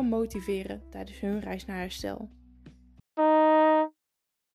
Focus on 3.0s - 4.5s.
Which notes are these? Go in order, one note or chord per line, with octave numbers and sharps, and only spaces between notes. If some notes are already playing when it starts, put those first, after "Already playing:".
D#4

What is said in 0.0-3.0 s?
motiveren tijdens hun reis naar herstel.